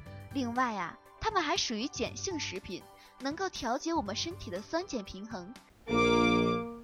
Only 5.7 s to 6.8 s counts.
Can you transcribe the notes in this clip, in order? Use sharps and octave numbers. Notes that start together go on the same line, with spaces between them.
A#1 A#3 D6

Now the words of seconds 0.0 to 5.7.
另外啊。它们还属于碱性食品，能够调节我们身体的酸碱平衡，